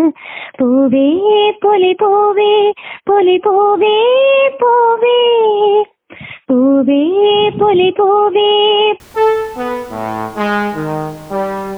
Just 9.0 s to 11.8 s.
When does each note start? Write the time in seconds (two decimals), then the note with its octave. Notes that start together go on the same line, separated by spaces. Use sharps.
9.15 A4
9.56 B3
9.91 A2
10.36 G#3
10.75 D#3
11.30 G3